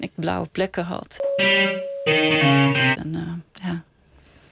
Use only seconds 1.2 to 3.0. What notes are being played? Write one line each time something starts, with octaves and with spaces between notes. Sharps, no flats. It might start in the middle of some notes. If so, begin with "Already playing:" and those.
Already playing: C#5
G3
D#3 A#4
D#3
C#3
C3